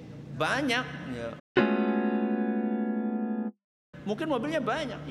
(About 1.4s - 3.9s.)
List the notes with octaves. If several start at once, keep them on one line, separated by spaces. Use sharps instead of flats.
G#3 A3 B3 C#4 F4 F#4